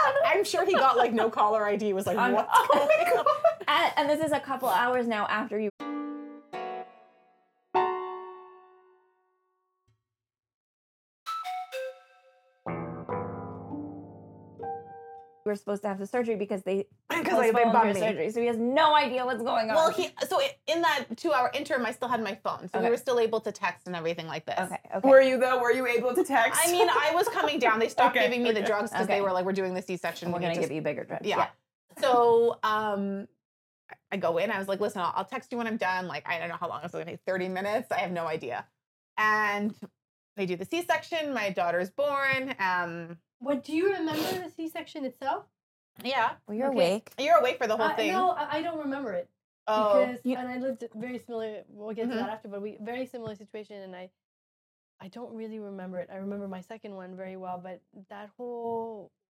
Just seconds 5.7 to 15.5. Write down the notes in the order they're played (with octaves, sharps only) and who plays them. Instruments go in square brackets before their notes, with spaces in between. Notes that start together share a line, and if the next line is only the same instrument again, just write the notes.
[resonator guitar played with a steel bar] A#3 D4 G#4 B4
F#3 A3 A#3 F#4 B4 C#5
[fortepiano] F#4 F#5 A5 A#5 C6
[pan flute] E6
F#5
C5
[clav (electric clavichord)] A#1 E2 A#2
[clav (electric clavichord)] G#1 F2 [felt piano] B4 B5
[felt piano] D4
A#4 G5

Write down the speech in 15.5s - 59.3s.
were supposed to have the surgery because they Because they, they postponed bugged your me. surgery. So he has no idea what's going on. Well, he so in that two hour interim, I still had my phone, so we were still able to text and everything like this. okay, okay. Were you though? Were you able to text? I mean, I was coming down. They stopped Okay, giving me the drugs because they were like, "We're doing the C section. we're gonna give you bigger drugs. Yeah. So, um, I go in. I was like, "Listen, I'll, I'll text you when I'm done. Like, I don't know how long it's going to take. Thirty minutes. I have no idea." And they do the C section. My daughter's born. Um, What do you remember the C-section itself? yeah, Well, you're Okay. awake. you're awake for the whole I, thing. no, I, I don't remember it oh, because you- and I lived very similar. We'll get Mhm. to that after, but we very similar situation, and I I don't really remember it. I remember my second one very well, but that whole